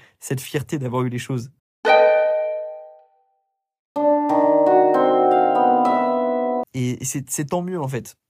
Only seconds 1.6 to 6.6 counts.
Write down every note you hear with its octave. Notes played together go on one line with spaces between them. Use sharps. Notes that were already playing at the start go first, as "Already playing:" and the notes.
A4 B4 D#5 G5
D4
D#3
F#4
C4
F5
B3
E5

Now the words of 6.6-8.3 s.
Et c'est c'est tant mieux en fait.